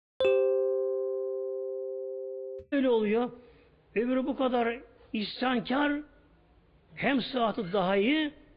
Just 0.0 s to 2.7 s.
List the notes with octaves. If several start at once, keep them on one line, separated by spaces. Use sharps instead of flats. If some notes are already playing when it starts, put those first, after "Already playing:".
G4 C5